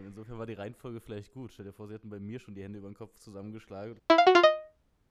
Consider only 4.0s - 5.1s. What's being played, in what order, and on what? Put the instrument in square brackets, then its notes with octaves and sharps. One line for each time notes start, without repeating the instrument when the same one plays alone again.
[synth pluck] E4
F5
F#4
F4
D#5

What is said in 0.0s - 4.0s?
Insofern war die Reihenfolge vielleicht gut. Stell dir vor, sie hätten bei mir schon die Hände über den Kopf zusammengeschlagen und